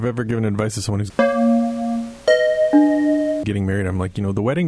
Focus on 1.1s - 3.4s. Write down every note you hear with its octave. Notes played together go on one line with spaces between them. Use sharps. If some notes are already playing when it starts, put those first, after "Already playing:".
A#3 C#5
B4 D#5
D4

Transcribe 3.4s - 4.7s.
getting married, I'm like, you know, the wedding